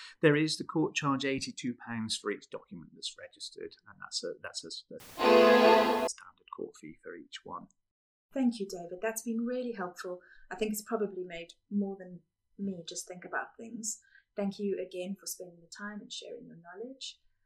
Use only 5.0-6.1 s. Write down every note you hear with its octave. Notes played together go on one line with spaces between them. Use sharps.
A3 B3 C4 F4 G#4